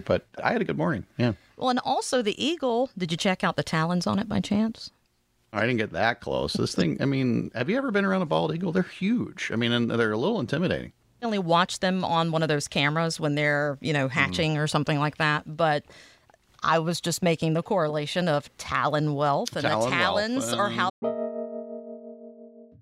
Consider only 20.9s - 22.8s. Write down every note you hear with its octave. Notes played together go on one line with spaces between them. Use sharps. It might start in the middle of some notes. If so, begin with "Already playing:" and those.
A#3 G#4 A#4 D#5 E5